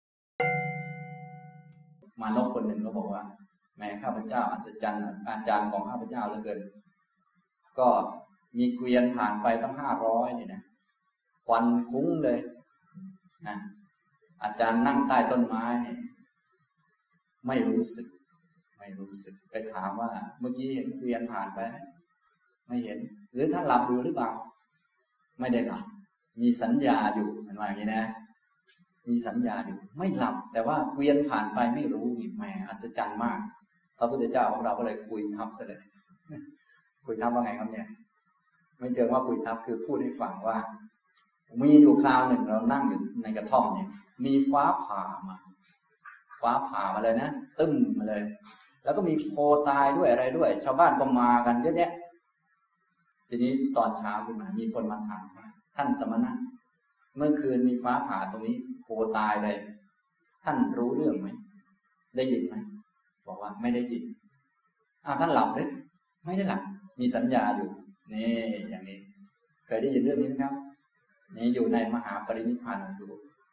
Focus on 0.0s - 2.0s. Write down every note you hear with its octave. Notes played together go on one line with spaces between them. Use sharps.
D3 D#3 F3 B4 F#5 C7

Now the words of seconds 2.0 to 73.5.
มานกคนหนึ่งก็บอกว่าแม่ข้าพเจ้าอัศจรรย์อาจารย์ของข้าพเจ้าเหลือเกินก็มีเกวียนผ่านไปตั้งห้าร้อยนี่นะควันคุ้งเลยนะอาจารย์นั่งใต้ต้นไม้เนี่ยไม่รู้สึกไม่รู้สึก ไปถามว่า เมื่อกี้เห็นเกวียนผ่านไปไหมไม่เห็นหรือท่านหลับอยู่หรือเปล่าไม่ได้หลับมีสัญญาอยู่มันว่าอย่างนี้นะมีสัญญาอยู่ ไม่หลับ แต่ว่าเวียนผ่านไปไม่รู้นี่แหมอัศจรรย์มากพระพุทธเจ้าของเราก็เลยคุยทับซะเลยคุยทับว่าไงครับเนี่ยไม่เจอว่าคุยทับคือพูดให้ฟังว่ามีอยู่คราวหนึ่งเรานั่งอยู่ในกระท่อมเนี่ยมีฟ้าผ่ามาฟ้าผ่ามาเลยนะตึ้มมาเลยแล้วก็มีโคตายด้วยอะไรด้วย ชาวบ้านก็มากันเยอะแยะทีนี้ตอนเช้าขึ้นมา มีคนมาถามว่าท่านสมณะเมื่อคืนมีฟ้าผ่าตรงนี้ โคตายเลยท่านรู้เรื่องไหมได้ยินไหมบอกว่าไม่ได้ยินอ้าวท่านหลับเลยไม่ได้หลับมีสัญญาอยู่นี่อย่างนี้เคยได้ยินเรื่องนี้ไหมครับนี่อยู่ในมหาปรินิพพานสูตร